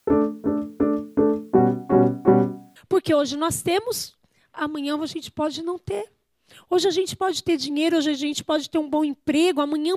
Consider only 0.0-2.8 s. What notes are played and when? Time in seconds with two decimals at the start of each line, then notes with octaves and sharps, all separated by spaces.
0.07 A3 D4 A4
0.44 A3 D4 A4
0.80 A3 D4 A4
1.17 A3 D4 A4
1.53 B2 G3 C#4 F#4
1.89 B2 G3 C#4 F#4
2.25 B2 G3 C#4 F#4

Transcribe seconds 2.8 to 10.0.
Porque hoje nós temos, amanhã a gente pode não ter. Hoje a gente pode ter dinheiro, hoje a gente pode ter um bom emprego, amanhã